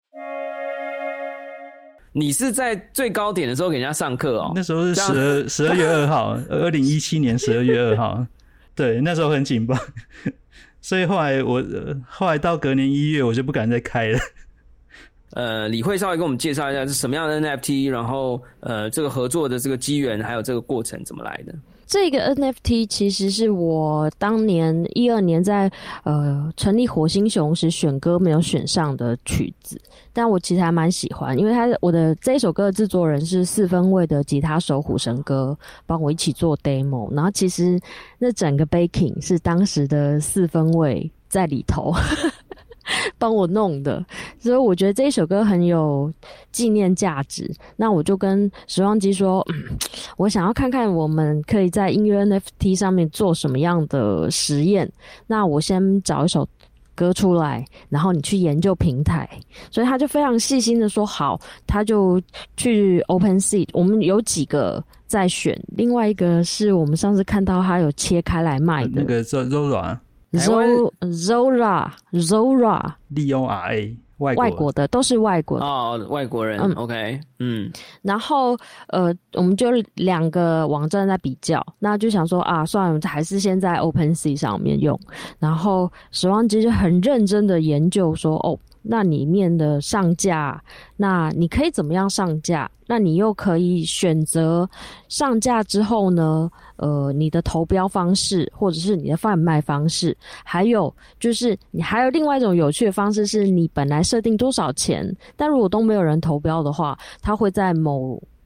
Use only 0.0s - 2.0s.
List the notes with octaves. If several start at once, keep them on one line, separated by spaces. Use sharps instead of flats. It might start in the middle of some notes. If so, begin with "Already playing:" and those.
C#4 C#5 D#5 F5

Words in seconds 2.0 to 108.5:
你是在最高点的时候给人家上课哦那，时候是十二 十二月二号，二零一七年十二月二号，对，那时候很紧绷，所以后来我、呃后来到隔年一月，我就不敢再开了。呃，李慧稍微跟我们介绍一下是什么样的 NFT，然后呃，这个合作的这个机缘，还有这个过程怎么来的？这个 NFT 其实是我当年一二年在 呃成立火星熊时选歌没有选上的曲子，但我其实还蛮喜欢，因为他的我的这一首歌的制作人是四分位的吉他手虎神哥，帮我一起做 demo，然后其实 那整个 baking 是当时的四分位在里头。帮我弄的，所以我觉得这一首歌很有纪念价值。那我就跟时光机说，我想要看看我们可以在音乐 NFT 上面做什么样的实验。那我先找一首歌出来，然后你去研究平台。所以他就非常细心的说好，他就 去 OpenSea。我们有几个在选，另外一个是我们上次看到他有切开来卖的那个肉肉软 Zora Zora 利用 RA 外外国的都是外国的。哦，外国人、嗯 o k 嗯，然后 呃，我们就两个网站在比较，那就想说啊，算了，还是先在 OpenSea 上面用。然后时光机就很认真的研究说，哦，那里面的上架，那你可以怎么样上架？那你又可以选择上架之后呢，呃，你的投标方式或者是你的贩卖方式，还有就是你还有另外一种有趣的方式，是你本来设定多少钱，但如果都没有人投标的话，它会在某